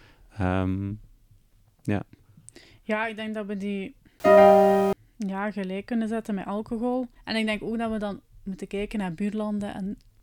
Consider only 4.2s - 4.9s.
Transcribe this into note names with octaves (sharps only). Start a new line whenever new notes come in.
G3 D#5 F5
F5 G5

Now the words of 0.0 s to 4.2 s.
Ehm, Ja, ik denk dat we die